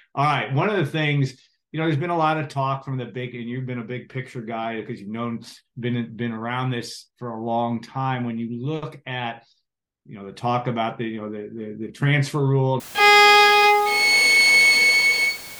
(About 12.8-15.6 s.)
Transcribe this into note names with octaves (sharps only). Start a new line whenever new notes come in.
G#4
C#7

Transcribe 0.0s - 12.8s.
All right, one of the things you know, there's been a lot of talk from the big, and you've been a big picture guy because you've known been been around this for a long time. When you look at you know the talk about the you know the, the, the transfer rule.